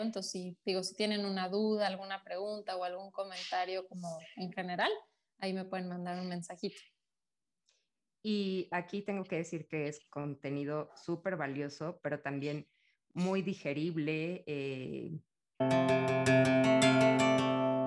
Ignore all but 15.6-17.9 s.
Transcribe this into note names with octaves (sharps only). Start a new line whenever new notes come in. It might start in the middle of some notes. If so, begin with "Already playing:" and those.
Already playing: C3 A3 C4
F3
C3
C3
C3
C3
A3
C3 F5
A3
A3 D5
A3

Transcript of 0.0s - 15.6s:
Entonces, si, digo, si tienen una duda, alguna pregunta o algún comentario como en general, ahí me pueden mandar un mensajito. Y aquí tengo que decir que es contenido súper valioso, pero también muy digerible. Eh,